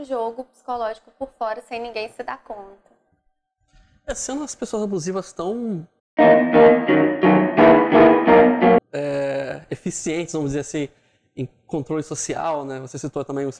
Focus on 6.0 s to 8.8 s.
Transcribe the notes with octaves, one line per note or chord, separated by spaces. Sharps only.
E2 D#3 A#3 D#4
E2 D#3 A#3 D#4
F#2 D#3 F#3
F#2 D#3 F#3
D#3 A#3 E4 G#4 B4
D#3 A#3 E4 G#4 B4
B2 F#3 A#3 D#4 A#4
B2 F#3 A#3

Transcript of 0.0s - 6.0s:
jogo psicológico por fora sem ninguém se dar conta. É, sendo as pessoas abusivas tão